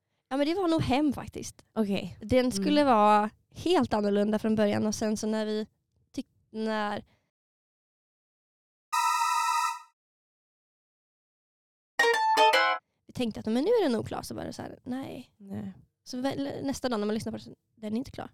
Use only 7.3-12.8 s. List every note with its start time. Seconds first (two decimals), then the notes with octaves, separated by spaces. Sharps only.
8.92 A#5 B5 D#6 E6
11.99 A#4 A#5
12.14 A5
12.37 A4 D#5 A5
12.53 E4 C5 F#5 G#5